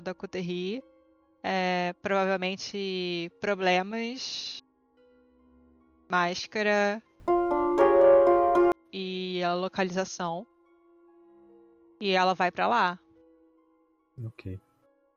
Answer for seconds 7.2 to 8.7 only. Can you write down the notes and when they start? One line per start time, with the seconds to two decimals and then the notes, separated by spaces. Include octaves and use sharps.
7.28 F4
7.51 D4
7.78 G4 G#4 A#4 C#5
8.01 D5
8.27 F4
8.55 F4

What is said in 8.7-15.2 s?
e a localização. E ela vai para lá. Ok.